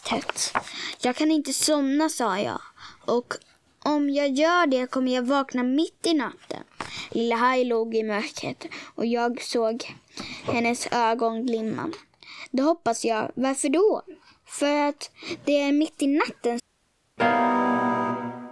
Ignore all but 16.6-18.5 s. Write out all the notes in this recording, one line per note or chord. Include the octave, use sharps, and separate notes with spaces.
B2 G3 D#4 E4 A#4 C#5 F5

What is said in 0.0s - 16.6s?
trött. Jag kan inte somna, sa jag och om jag gör det kommer jag vakna mitt i natten. Lilla Haj låg i mörkret och jag såg hennes ögon glimma. Det hoppas jag. Varför då? För att det är mitt i natten